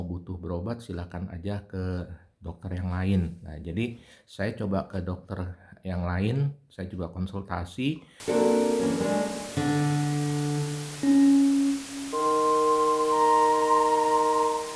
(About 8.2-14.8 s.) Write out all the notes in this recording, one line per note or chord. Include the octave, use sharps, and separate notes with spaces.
A#3 C4 D4 F#4 A4
E3 A#3 C#4
G#3 A3 D4
D3
C#4
D#3 C6
A#5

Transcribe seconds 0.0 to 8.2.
butuh berobat silakan aja ke dokter yang lain. Nah, jadi saya coba ke dokter yang lain, saya juga konsultasi